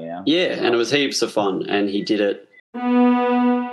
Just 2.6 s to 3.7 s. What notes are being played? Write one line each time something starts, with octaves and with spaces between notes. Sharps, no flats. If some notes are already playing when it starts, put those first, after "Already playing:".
B3